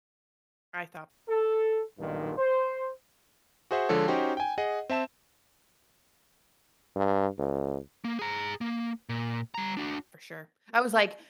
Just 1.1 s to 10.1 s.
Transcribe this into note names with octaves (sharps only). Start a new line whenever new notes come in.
A4
B1 G2 A#2 D#3
C5
F#4 G#4 C5 E5 F#5
D3 F3 G#3 A4 C#5
C#4 D#4 F#4 G4 C5 G5
G5 G#5
G#4 D#5 F#5
C4 E5 A5 E7
G2
C#2
A#3
G#4 A#5
A#3
A#2
G3 A#5
D4 F#4